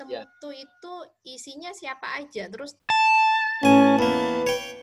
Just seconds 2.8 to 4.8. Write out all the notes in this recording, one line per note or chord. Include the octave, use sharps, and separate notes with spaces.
A5
A1 C#4 G#5
E2 A#3 B4
C#5 G5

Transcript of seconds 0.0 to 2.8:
mutu itu isinya siapa aja? Terus